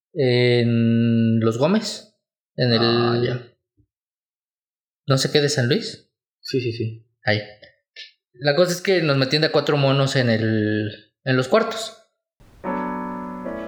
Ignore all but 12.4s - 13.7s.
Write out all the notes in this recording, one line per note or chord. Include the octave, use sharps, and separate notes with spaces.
F#3 B3 D4 A4 C#5
A3 C#4 E4 B4 D5